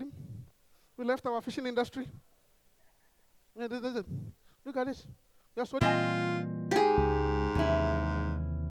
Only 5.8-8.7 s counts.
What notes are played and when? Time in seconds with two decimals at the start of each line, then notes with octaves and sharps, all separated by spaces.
5.81 A#2 E3 G3 C4 F4 D#5 G#5
6.71 G#2 G4 G#4
6.97 C#2
7.55 D#2 C3 E3 C#4 E4